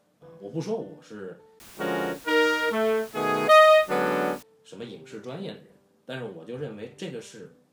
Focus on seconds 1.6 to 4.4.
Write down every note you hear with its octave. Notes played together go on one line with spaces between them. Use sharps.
D3 F3 G#3 C#4 F#4 A#4
D#4 A#4
A3
B2 D#3 A3 B3 G#4
D#5
D3 F#3 G#3 B3 C#4 D4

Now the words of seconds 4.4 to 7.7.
什么影视专业的人，但是我就认为这个是